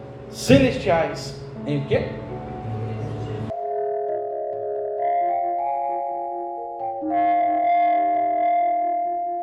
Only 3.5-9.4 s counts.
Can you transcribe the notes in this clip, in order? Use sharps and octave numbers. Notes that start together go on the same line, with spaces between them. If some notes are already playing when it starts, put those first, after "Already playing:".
Already playing: G#4 C#5 E5 F5
G#4 E5
C#5 E5
F4 D#5
C#5 D#5
G#4 D#5
C#5 E5
C#5 F5
F4
G5
F4
G#5
C#5
F4
F4
F4
A#4
C#5 G5
D#4
F5
D#4
E5
D#4
F5
C#5 E5
G4 E5
G4 E5
D#4 F5
F4
F4
F4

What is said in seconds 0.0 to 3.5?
celestiais. Em quê?